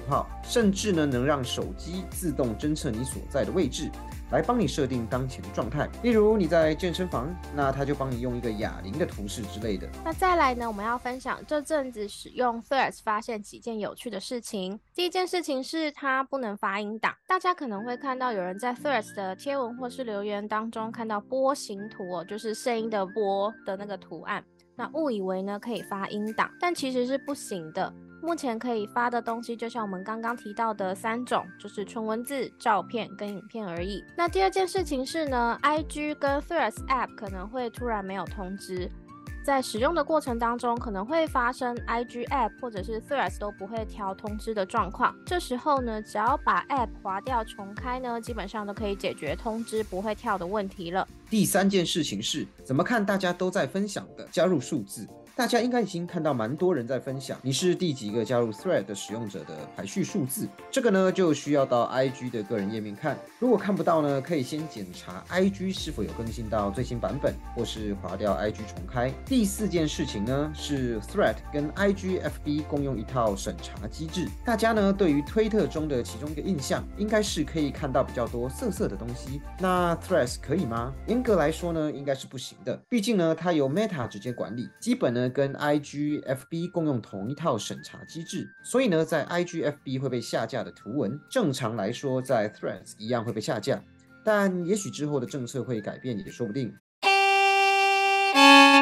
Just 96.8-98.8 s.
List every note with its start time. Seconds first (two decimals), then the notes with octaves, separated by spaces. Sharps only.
97.03 G4
98.34 C#4 A5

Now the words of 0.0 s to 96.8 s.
号，甚至呢能让手机自动侦测你所在的位置，来帮你设定当前的状态。例如你在健身房，那它就帮你用一个哑铃的图示之类的。那再来呢，我们要分享这阵子使用 Threads 发现几件有趣的事情。第一件事情是它不能发音档，大家可能会看到有人在 Threads 的贴文或是留言当中看到波形图哦，就是声音的波的那个图案，那误以为呢可以发音档，但其实是不行的。目前可以发的东西，就像我们刚刚提到的三种，就是纯文字、照片跟影片而已。那第二件事情是呢，IG 跟 Threads App 可能会突然没有通知。在使用的过程当中，可能会发生 IG App 或者是 Threads 都不会调通知的状况。这时候呢，只要把 App 划掉重开呢，基本上都可以解决通知不会跳的问题了。第三件事情是怎么看大家都在分享的加入数字？大家应该已经看到蛮多人在分享，你是第几个加入 Thread 的使用者的排序数字？这个呢就需要到 IG 的个人页面看。如果看不到呢，可以先检查 IG 是否有更新到最新版本，或是划掉 IG 重开。第四件事情呢是 Thread 跟 IG FB 共用一套审查机制。大家呢对于推特中的其中一个印象，应该是可以看到比较多色色的东西。那 Threads 可以吗？严格来说呢，应该是不行的。毕竟呢，它由 Meta 直接管理，基本呢。跟 IG、FB 共用同一套审查机制，所以呢，在 IG、FB 会被下架的图文，正常来说在 Threads 一样会被下架。但也许之后的政策会改变，也说不定。